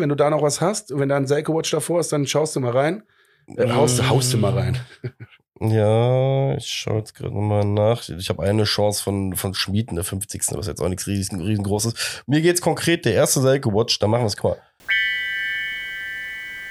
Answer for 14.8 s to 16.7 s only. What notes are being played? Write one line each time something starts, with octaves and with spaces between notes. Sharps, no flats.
G6 A6 B6 C#7 F#7 G7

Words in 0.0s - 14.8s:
Wenn du da noch was hast, wenn da ein Selke-Watch davor ist, dann schaust du mal rein. Äh, haust, haust du mal rein. Ja, ich schaue jetzt gerade nochmal nach. Ich habe eine Chance von, von Schmied in der 50. Was jetzt auch nichts riesen, riesengroßes. Mir geht's konkret, der erste Selke Watch, da machen wir es, guck mal,